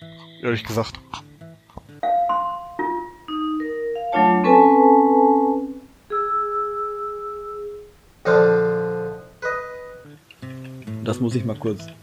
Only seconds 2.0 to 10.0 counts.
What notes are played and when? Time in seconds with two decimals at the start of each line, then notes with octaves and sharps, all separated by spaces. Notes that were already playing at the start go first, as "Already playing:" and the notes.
2.03 F5
2.29 C6
2.79 F4
3.28 D#4
3.60 A#4
3.95 F5
4.12 F#3 A3 D4 F4 C#5 A5
4.44 C4 C#4 A4 B4 G#5 A5
6.10 G#4 E6
8.25 A#1 D3 F3 D4 C5 F5
9.42 B4 D#5